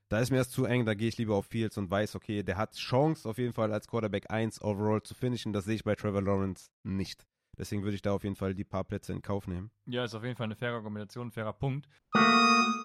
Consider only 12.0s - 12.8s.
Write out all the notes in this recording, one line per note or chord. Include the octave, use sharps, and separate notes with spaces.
A3 A#3 F#4 D#6